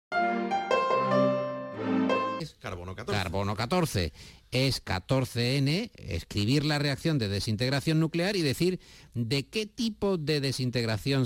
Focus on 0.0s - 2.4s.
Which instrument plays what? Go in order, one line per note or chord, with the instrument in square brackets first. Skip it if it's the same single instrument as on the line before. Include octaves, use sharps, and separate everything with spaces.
[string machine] G3 A#3 F4 [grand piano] F5
[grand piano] G5
C5
[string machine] C3 G3 C4 [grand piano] C5
[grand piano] D5
[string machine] A2 G3 C4 D#4 A4
[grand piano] C5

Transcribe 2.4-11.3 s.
es Carbono 14. carbono 14, es 14N, escribir la reacción de desintegración nuclear y decir de qué tipo de desintegración